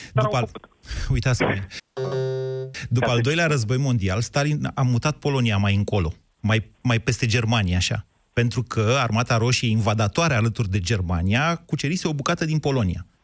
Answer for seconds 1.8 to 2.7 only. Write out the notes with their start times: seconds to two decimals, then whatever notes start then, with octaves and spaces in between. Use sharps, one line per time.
1.97 C3
2.04 F#2
2.12 C3